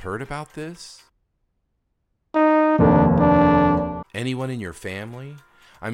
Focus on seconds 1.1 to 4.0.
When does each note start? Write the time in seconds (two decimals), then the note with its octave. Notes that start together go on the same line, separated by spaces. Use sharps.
2.35 D#4
2.79 F1 D#2 D4 A4
3.20 D4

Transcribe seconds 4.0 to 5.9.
Anyone in your family? I'm